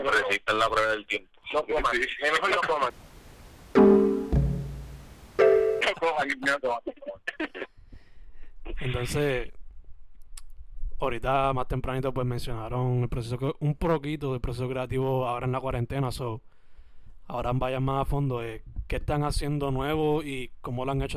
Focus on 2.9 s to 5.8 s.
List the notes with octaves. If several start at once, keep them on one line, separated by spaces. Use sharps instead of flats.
G#3 B3 C#4 G4 A4
A#1 C#3
G4 A4 C5 E5